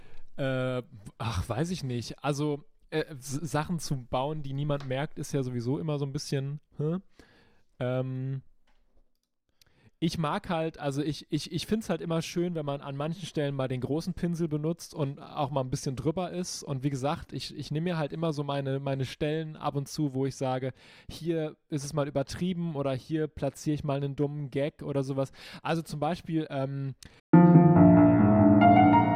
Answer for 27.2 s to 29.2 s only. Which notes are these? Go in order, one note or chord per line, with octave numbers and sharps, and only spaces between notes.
F3
F3
A#1
A#1
G#2
A#1
A#1 F5
F#5
A#1
A#5